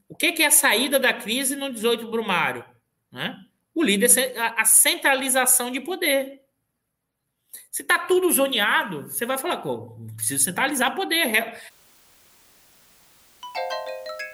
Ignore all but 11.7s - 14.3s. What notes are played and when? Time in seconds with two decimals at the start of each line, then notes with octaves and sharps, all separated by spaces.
13.43 B5
13.55 C5 D#5 F5 F#5 A5
13.70 D#5 E5 A5 C6 G6
13.86 C5 D#5 D#7
14.06 D#5 E6
14.19 G#6 C7 C#7 D#7 E7